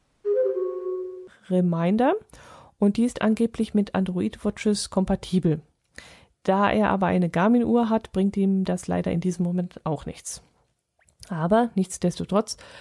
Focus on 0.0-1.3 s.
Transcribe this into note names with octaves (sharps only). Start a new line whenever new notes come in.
G#4
C5
G4
F#4